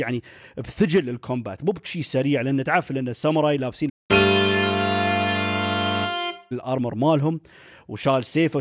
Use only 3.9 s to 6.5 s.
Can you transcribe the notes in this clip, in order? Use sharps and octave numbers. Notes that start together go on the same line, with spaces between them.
G2 G3 A3 F4 F6 D#7